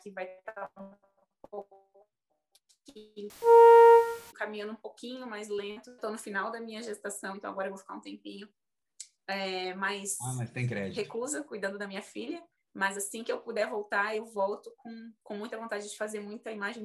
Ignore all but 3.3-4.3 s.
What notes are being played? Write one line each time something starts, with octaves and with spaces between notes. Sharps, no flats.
A#4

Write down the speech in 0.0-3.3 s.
que vai estar um pouquinho,